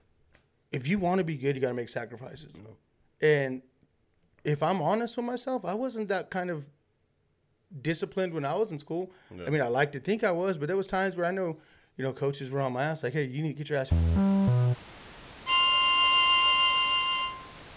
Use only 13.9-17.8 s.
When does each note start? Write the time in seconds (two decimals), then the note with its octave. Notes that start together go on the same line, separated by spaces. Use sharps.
13.91 E2
14.16 G3
14.47 B2
15.48 C6 F6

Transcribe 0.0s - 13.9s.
If you want to be good, you got to make sacrifices. Mm-hmm. And if I'm honest with myself, I wasn't that kind of disciplined when I was in school. Yeah. I mean, I like to think I was, but there was times where I know, you know, coaches were on my ass, like, "Hey, you need to get your ass